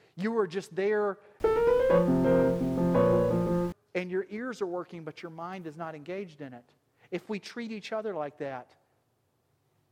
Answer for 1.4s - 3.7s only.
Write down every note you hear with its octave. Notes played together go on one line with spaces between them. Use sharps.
A4
A#4
B4
C5
F3 B4 C#5
C3
F3 A#4 C5
F3
C3
F3
A#2 B4 C#5
A#2
F3
F3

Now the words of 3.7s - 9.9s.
and your ears are working, but your mind is not engaged in it. If we treat each other like that,